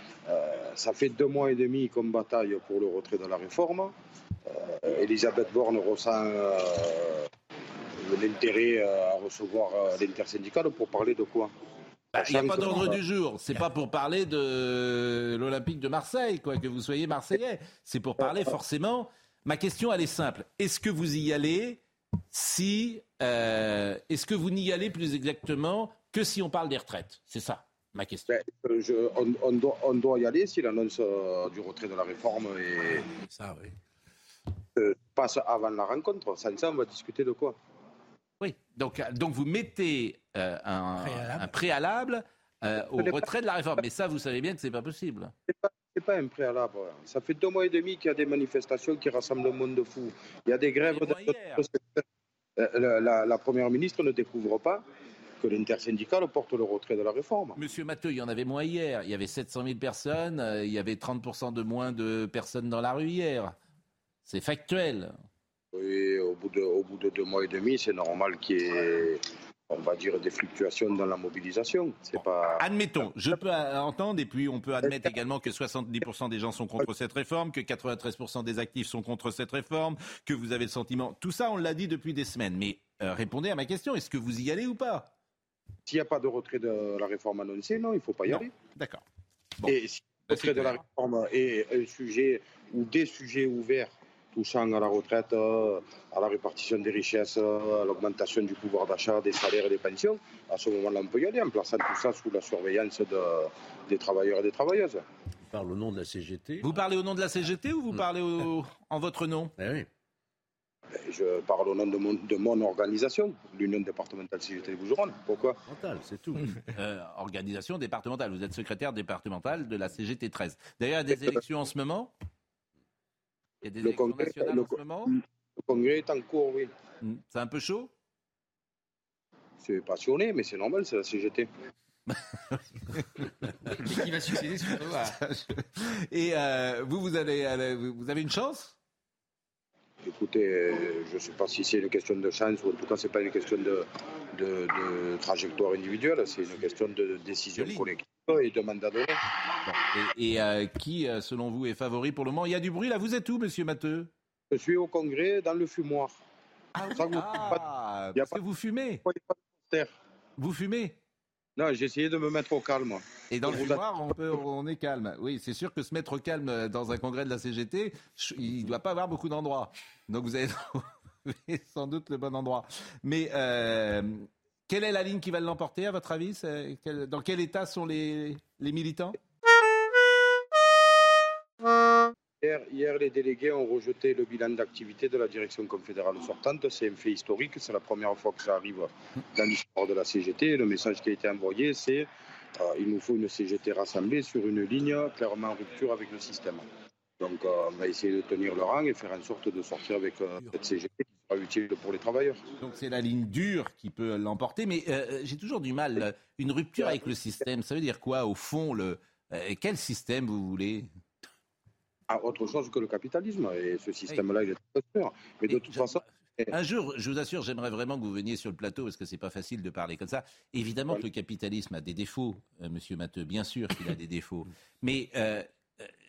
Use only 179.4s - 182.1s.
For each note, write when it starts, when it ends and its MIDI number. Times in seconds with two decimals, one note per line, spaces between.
179.46 179.59 70
179.61 179.85 69
179.90 180.37 71
180.54 181.37 75
181.62 182.05 58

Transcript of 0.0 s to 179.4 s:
Euh, ça fait deux mois et demi qu'on bataille pour le retrait de la réforme. Euh, Elisabeth Borne ressent l'intérêt à recevoir l'intersyndicale pour parler de quoi? Bah, il n'y a pas d'ordre du jour. C'est pas pour parler de l'Olympique de Marseille, quoi, que vous soyez Marseillais. C'est pour parler forcément. Ma question, elle est simple. Est-ce que vous y allez si euh, est-ce que vous n'y allez plus exactement que si on parle des retraites? C'est ça ma question. Ben, euh, on, doit, y aller si l'annonce euh, du retrait de la réforme est, ça, oui. passe avant la rencontre. Sans ça, on va discuter de quoi? Oui, donc, donc vous mettez un, préalable, au retrait de la réforme. Mais ça, vous savez bien que ce n'est pas possible. Ce n'est pas un préalable. Ça fait deux mois et demi qu'il y a des manifestations qui rassemblent le monde de fou. Il y a des grèves. De... Euh, la, Première ministre ne découvre pas que l'intersyndicale porte le retrait de la réforme. Monsieur Matteux, il y en avait moins hier. Il y avait 700 000 personnes, euh, il y avait 30% de moins de personnes dans la rue hier. C'est factuel. Oui, au bout, de, au bout de deux mois et demi, c'est normal qu'il y ait on va dire, des fluctuations dans la mobilisation. C'est pas... Admettons, je peux entendre, et puis on peut admettre également que 70% des gens sont contre cette réforme, que 93% des actifs sont contre cette réforme, que vous avez le sentiment. Tout ça, on l'a dit depuis des semaines. Mais euh, répondez à ma question, est-ce que vous y allez ou pas? S'il n'y a pas de retrait de la réforme annoncée, non, il ne faut pas y aller. D'accord. Et si le retrait de la réforme est un sujet ou des sujets ouverts touchant à la retraite, euh, à la répartition des richesses, à l'augmentation du pouvoir d'achat, des salaires et des pensions, à ce moment-là, on peut y aller en plaçant tout ça sous la surveillance de, des travailleurs et des travailleuses. parle au nom de la CGT. Vous parlez au nom de la CGT ou vous parlez en votre nom? Eh oui. Je parle au nom de mon, de mon organisation, l'Union départementale CGT Bougeronne. Pourquoi? C'est tout. Euh, organisation départementale. Vous êtes secrétaire départemental de la CGT 13. D'ailleurs, il y a des élections en ce moment? Il y a des élections nationales en ce moment? Le congrès est en cours, oui. Hmm. C'est un peu chaud? C'est passionné, mais c'est normal, c'est la CGT. qui va succéder surtout Et euh, vous, vous avez, vous avez une chance? Écoutez, euh, je ne sais pas si c'est une question de chance ou en tout cas c'est pas une question de, de, trajectoire individuelle, c'est une question de décision collective et de mandat donné. Et, euh, qui, euh, selon vous, est favori pour le moment? Il y a du bruit là. Vous êtes où, Monsieur Matteux? Je suis au Congrès dans le fumoir. Ah, oui. ah parce que vous fumez. Vous fumez? Non, j'ai essayé de me mettre au calme. Et dans le fumoir, on, peut, on est calme. Oui, c'est sûr que se mettre au calme dans un congrès de la CGT, il ne doit pas avoir beaucoup d'endroits. Donc vous avez sans doute le bon endroit. Mais euh, quelle est la ligne qui va l'emporter, à votre avis? Dans quel état sont les, les militants?